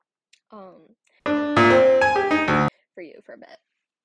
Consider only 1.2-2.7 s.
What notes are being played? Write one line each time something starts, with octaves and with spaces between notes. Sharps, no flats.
D4
A#2
C4
G#5
G4
D#4
D2